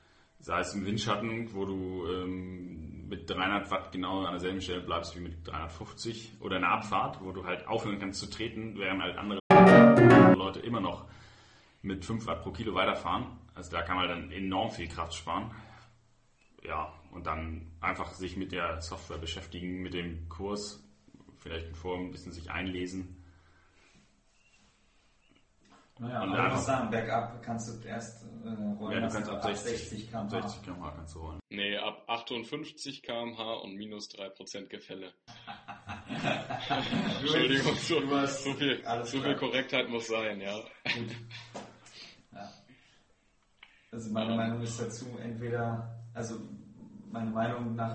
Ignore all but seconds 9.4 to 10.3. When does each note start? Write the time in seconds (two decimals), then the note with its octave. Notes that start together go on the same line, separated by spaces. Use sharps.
9.51 F#3 G4 D5 G#5
9.67 C#3 A#3 A#4 D5 D#5
9.96 B2 F4
10.10 C#2 A2 F#3 C#4 D#4 F#4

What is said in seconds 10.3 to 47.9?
Leute immer noch mit 5 Watt pro Kilo weiterfahren. Also da kann man dann enorm viel Kraft sparen ja, und dann einfach sich mit der Software beschäftigen, mit dem Kurs, vielleicht vorher ein bisschen sich einlesen. Naja, Und einfach- muss sagen, bergab kannst du erst äh, rollen, Ja, du kannst ab 60, km/h. 60 km/h kannst du rollen. Nee, ab 58 km/h und minus 3% Gefälle. Entschuldigung, so, so, viel, so viel. Korrektheit muss sein, ja. Gut. Ja. Also meine Meinung ist dazu, entweder, also meine Meinung nach